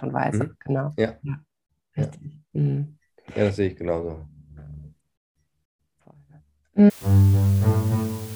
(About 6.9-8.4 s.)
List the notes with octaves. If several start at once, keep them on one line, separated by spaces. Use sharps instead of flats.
G2
G2
A2
A2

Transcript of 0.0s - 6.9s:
und Weise. Mhm. Genau. Ja. ja. Richtig. Ja. Mhm. ja, das sehe ich genauso. Mhm.